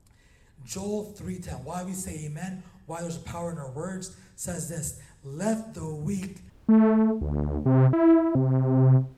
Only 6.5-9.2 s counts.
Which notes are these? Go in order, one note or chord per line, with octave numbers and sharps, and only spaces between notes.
A3
D2
C3
E4
C3